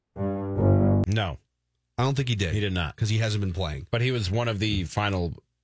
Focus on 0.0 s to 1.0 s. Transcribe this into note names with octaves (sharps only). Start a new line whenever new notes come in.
G2
G1